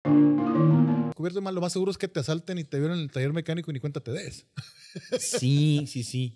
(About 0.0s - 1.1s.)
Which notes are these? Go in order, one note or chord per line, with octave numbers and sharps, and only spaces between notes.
A#2 D3 D4
A#2 D#4
E4
D#3 D#4
A#2 B3
A#3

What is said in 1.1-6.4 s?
cubierto. Más, lo más seguro es que te asalten y te vieron en el taller mecánico y ni cuenta te des. Sí, sí, sí.